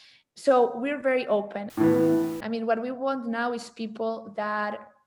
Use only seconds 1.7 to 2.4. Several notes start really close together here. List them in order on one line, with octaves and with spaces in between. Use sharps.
A2 E3 B3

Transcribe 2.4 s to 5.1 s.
I mean, what we want now is people that